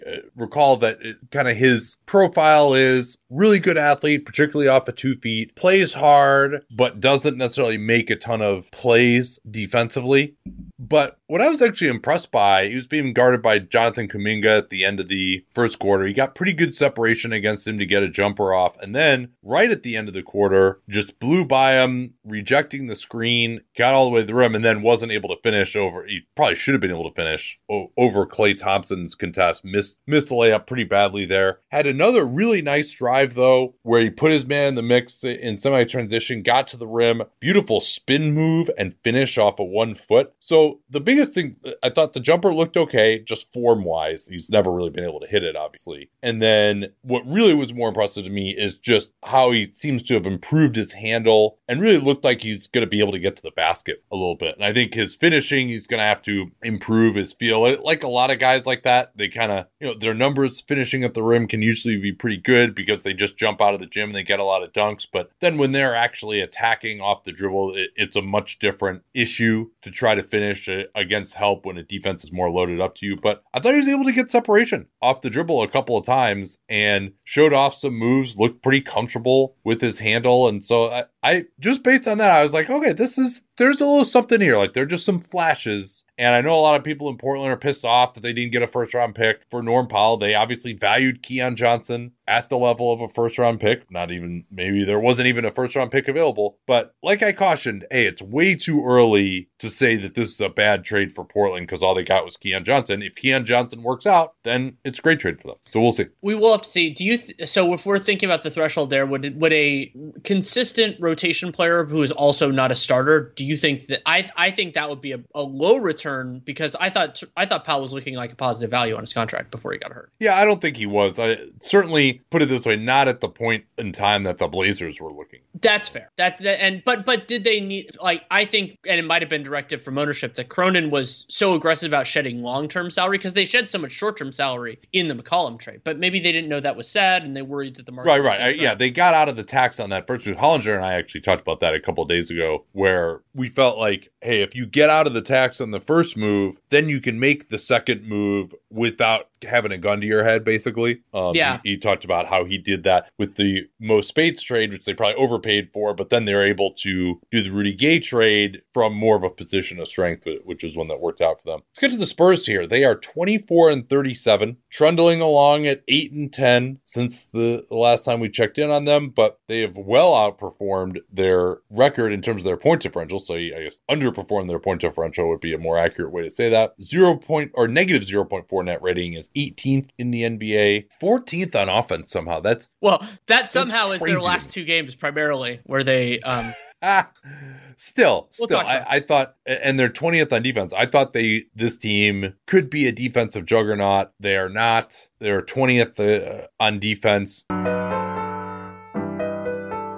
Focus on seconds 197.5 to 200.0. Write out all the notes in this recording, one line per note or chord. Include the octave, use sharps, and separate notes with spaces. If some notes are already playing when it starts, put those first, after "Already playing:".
Already playing: G2 F#3
B4 D#5
A4 C5
A4
G2 E3 G3
B4 D#5
B4
A4